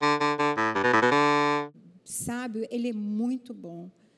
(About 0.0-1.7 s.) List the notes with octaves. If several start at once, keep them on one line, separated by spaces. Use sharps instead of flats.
D3
D3
D3
A2
G2
B2
A2
B2
D3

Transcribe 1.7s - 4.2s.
sábio, ele é muito bom.